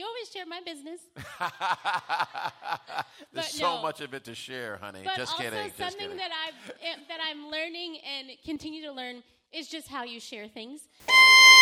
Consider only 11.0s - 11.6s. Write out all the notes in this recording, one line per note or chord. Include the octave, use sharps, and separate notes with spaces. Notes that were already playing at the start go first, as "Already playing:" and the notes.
C6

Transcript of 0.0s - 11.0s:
You always share my business. There's so no. much of it to share, honey. But just also kidding. just something kidding. that I've eh, that I'm learning and continue to learn is just how you share things.